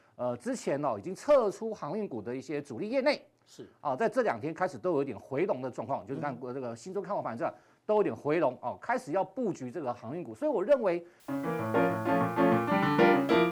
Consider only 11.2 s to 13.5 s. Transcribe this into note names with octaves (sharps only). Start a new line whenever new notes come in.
C#3
E3 A#3
A2
F3 C#4 F4 A#4
A2
F3 A3 C#4 F4
A#2
F3 A3 C#4 F4
A#2
G3 D4
D3
G3 D4 F4 A#4
C#3
F3 A#3 E4